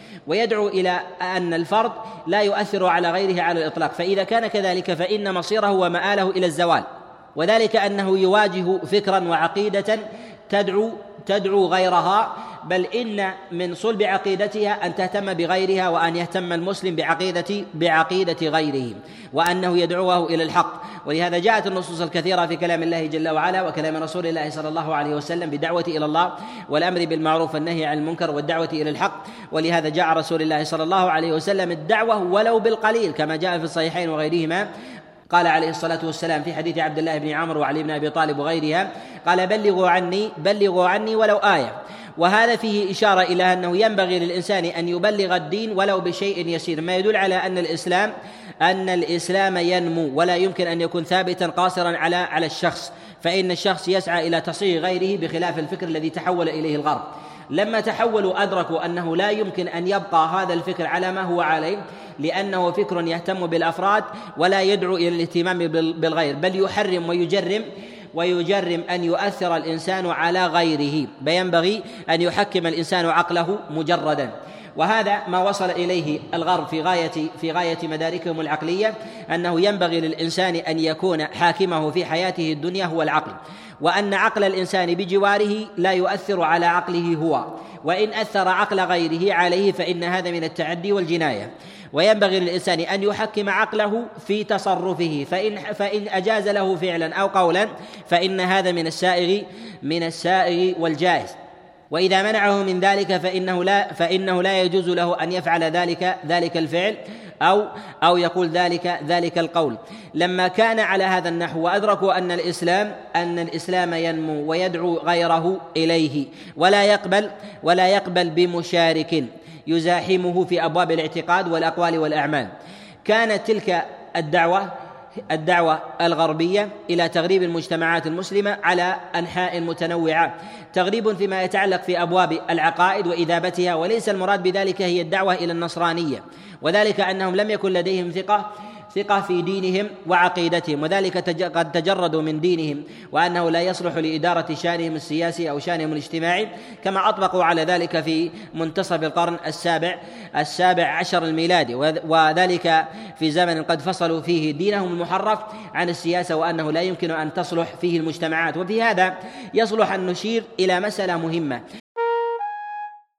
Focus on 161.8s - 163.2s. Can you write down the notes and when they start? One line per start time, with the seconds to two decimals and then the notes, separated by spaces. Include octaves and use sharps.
161.97 A#4
162.39 G#5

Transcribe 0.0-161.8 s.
ويدعو إلى أن الفرد لا يؤثر على غيره على الإطلاق. فإذا كان كذلك فإن مصيره ومآله إلى الزوال. وذلك أنه يواجه فكرا وعقيدة تدعو تدعو غيرها بل إن من صلب عقيدتها أن تهتم بغيرها وأن يهتم المسلم بعقيده بعقيدة غيره وأنه يدعوه إلى الحق. ولهذا جاءت النصوص الكثيرة في كلام الله جل وعلا وكلام رسول الله صلى الله عليه وسلم بدعوة إلى الله والأمر بالمعروف والنهي عن المنكر والدعوة إلى الحق. ولهذا جاء رسول الله صلى الله عليه وسلم الدعوة ولو بالقليل كما جاء في الصحيحين وغيرهما. قال عليه الصلاة والسلام في حديث عبد الله بن عمرو وعلي بن أبي طالب وغيرها قال بلغوا عني بلغوا عني ولو آية. وهذا فيه إشارة إلى أنه ينبغي للإنسان أن يبلغ الدين ولو بشيء يسير. ما يدل على أن الإسلام أن الإسلام ينمو ولا يمكن أن يكون ثابتا قاصرا على على الشخص. فإن الشخص يسعى إلى تصحيح غيره بخلاف الفكر الذي تحول إليه الغرب. لما تحولوا أدركوا أنه لا يمكن أن يبقى هذا الفكر على ما هو عليه لأنه فكر يهتم بالأفراد ولا يدعو إلى الاهتمام بالغير بل يحرم ويجرم ويجرم أن يؤثر الإنسان على غيره فينبغي أن يحكم الإنسان عقله مجردا. وهذا ما وصل إليه الغرب في غايه في غاية مداركهم العقلية أنه ينبغي للإنسان أن يكون حاكمه في حياته الدنيا هو العقل. وأن عقل الإنسان بجواره لا يؤثر على عقله هو. وإن أثر عقل غيره عليه فإن هذا من التعدي والجناية. وينبغي للإنسان أن يحكم عقله في تصرفه فإن فإن أجاز له فعلا أو قولا فإن هذا من السائغ من السائغ والجائز. وإذا منعه من ذلك فإنه لا فإنه لا يجوز له أن يفعل ذلك ذلك الفعل أو أو يقول ذلك ذلك القول. لما كان على هذا النحو وأدركوا أن الإسلام أن الإسلام ينمو ويدعو غيره إليه ولا يقبل ولا يقبل بمشارك. يزاحمه في أبواب الاعتقاد والأقوال والأعمال. كانت تلك الدعوة الدعوة الغربية إلى تغريب المجتمعات المسلمة على أنحاء متنوعة تغريب فيما يتعلق في أبواب العقائد وإذابتها وليس المراد بذلك هي الدعوة إلى النصرانية. وذلك أنهم لم يكن لديهم ثقة ثقة في دينهم وعقيدتهم وذلك قد تجردوا من دينهم وأنه لا يصلح لإدارة شأنهم السياسي أو شأنهم الاجتماعي كما أطبقوا على ذلك في منتصف القرن السابع السابع عشر الميلادي وذلك في زمن قد فصلوا فيه دينهم المحرف عن السياسة وأنه لا يمكن أن تصلح فيه المجتمعات. وفي هذا يصلح أن نشير إلى مسألة مهمة